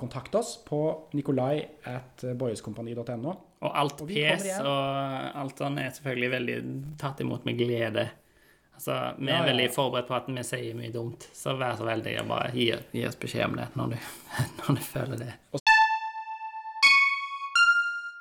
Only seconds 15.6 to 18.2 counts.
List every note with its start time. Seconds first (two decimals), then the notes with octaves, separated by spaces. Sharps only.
15.67 A5
16.83 C#6 C#7 D#7
17.55 F6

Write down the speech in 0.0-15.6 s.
kontakte oss på nikolai at boyeskompani.no. Og alt Og pes og alt sånn er selvfølgelig veldig tatt imot med glede. Altså, Vi er Ja, ja, veldig forberedt på at vi sier mye dumt, så vær så veldig og bare gi, gi oss beskjed om det når du, når du føler det. Og